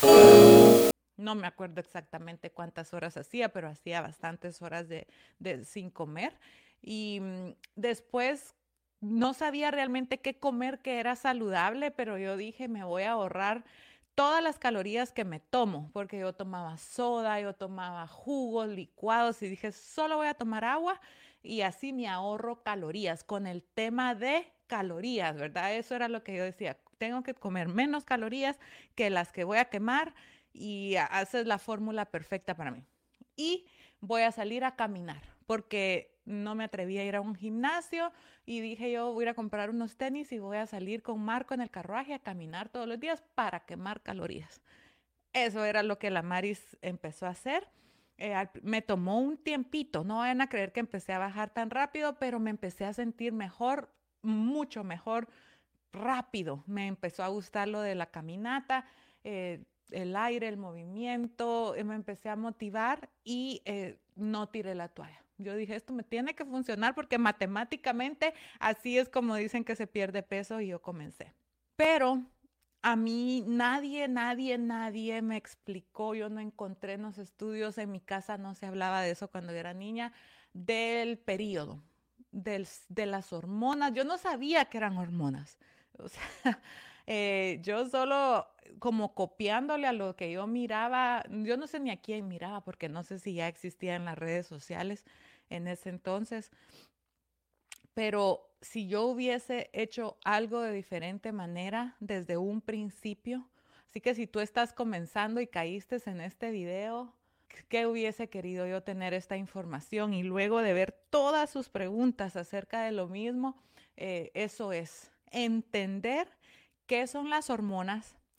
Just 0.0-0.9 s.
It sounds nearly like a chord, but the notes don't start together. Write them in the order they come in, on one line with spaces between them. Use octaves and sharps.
C#3 E4 A#3 G#3 A#2